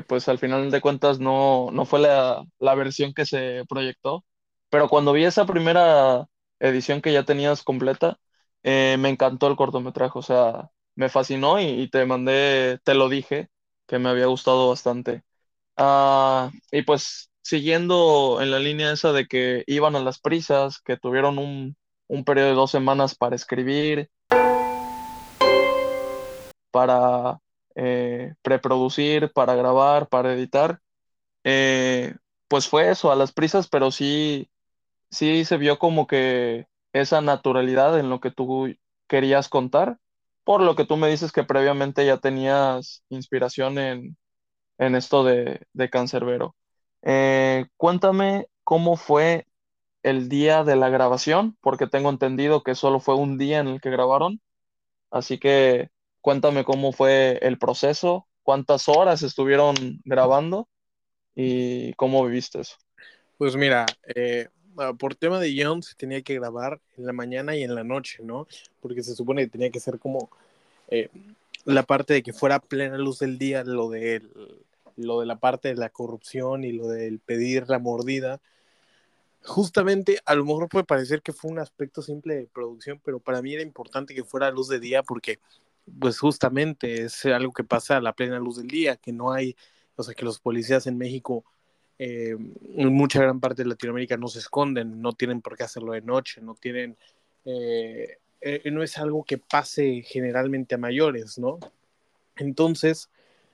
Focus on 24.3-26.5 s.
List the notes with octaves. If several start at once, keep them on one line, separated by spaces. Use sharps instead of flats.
B3 A5 D7
C#4 G4 C5 C6